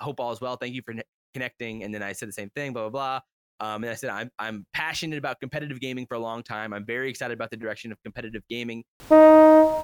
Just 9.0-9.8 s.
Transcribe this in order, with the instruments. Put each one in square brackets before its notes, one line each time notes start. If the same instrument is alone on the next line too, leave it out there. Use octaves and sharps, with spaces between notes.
[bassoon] D#4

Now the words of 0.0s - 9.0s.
Hope all is well. Thank you for ne- connecting. And then I said the same thing, blah, blah, blah. Um, and I said, I'm, I'm passionate about competitive gaming for a long time. I'm very excited about the direction of competitive gaming